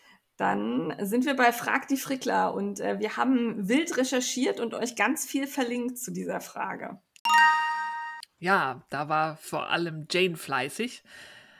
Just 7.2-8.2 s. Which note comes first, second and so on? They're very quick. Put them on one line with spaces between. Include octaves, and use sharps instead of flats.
A#5 D#6 A#6 G6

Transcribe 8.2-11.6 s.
Ja, da war vor allem Jane fleißig.